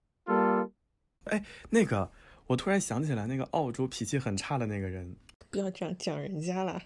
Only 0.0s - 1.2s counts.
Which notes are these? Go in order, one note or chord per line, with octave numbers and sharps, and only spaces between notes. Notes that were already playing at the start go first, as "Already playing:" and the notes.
G3 A#3 F4 A4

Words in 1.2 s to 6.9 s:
哎，那个我突然想起来，那个澳洲脾气很差的那个人，不要这样讲人家了。